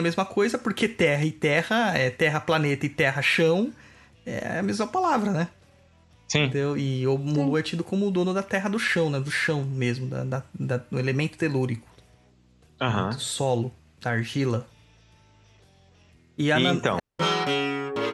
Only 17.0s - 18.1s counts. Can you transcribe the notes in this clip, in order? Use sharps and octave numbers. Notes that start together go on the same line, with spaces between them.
E3 F#3 G#3
C#3
A2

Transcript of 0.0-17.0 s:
a mesma coisa, porque terra e terra, é terra, planeta e terra, chão, é a mesma palavra, né? Sim. Entendeu? E o Mulu é tido como o dono da terra do chão, né? Do chão mesmo, da, da- da- do elemento telúrico, Aham. do solo, da argila. E a, E Nan- então?